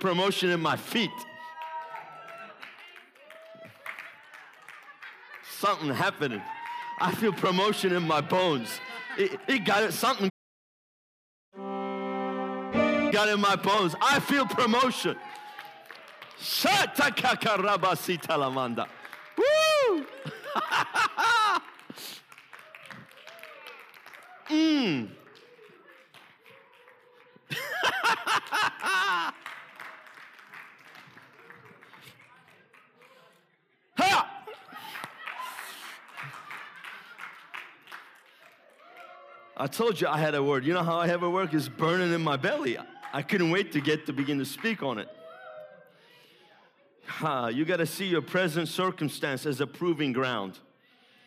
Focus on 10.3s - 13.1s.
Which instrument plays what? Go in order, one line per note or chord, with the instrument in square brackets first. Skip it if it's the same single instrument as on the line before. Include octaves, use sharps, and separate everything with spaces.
[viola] G3 C4
[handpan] A#3 D#5 [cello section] D4